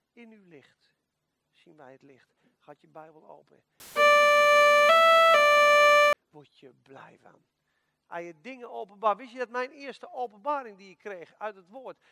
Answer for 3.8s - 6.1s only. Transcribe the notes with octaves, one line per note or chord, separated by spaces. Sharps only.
D5
E5
D5